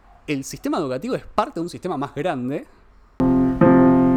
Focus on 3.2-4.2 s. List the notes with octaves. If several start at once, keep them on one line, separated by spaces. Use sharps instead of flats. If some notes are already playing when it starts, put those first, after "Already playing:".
Already playing: C3 F3
C3 F3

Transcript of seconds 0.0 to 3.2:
el sistema educativo es parte de un sistema más grande